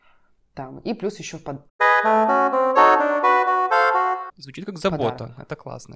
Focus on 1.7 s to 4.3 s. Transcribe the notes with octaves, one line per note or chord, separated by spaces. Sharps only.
G#4 B4 D#5
A3
C#4 F#4
C4
D#4 F#4 A4 C#5
D4
F#4 B4
F#4
A4 C5 F5
F#4